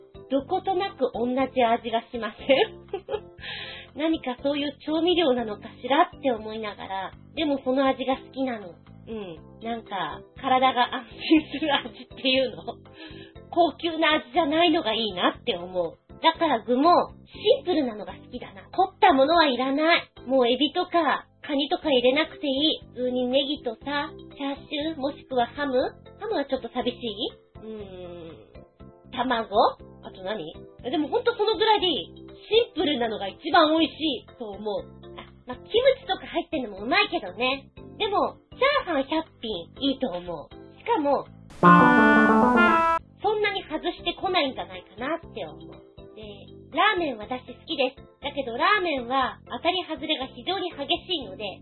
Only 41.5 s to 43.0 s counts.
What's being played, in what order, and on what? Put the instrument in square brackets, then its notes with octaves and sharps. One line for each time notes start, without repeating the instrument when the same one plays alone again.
[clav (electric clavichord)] F3 [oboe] D4
[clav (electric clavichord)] B3
A3
A3
A3
B3
[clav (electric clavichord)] A3 [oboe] F4
[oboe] E4